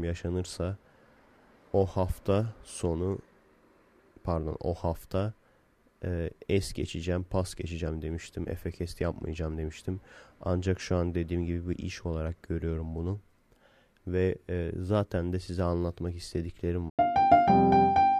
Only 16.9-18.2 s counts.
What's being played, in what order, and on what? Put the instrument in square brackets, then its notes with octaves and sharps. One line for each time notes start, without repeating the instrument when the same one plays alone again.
[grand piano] F5
G5
F5
F2 C3 G3 G5
G5
G5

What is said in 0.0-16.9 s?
yaşanırsa o hafta sonu pardon o hafta e, es geçeceğim, pas geçeceğim demiştim. Efekest yapmayacağım demiştim. Ancak şu an dediğim gibi bir iş olarak görüyorum bunu. Ve e, zaten de size anlatmak istediklerim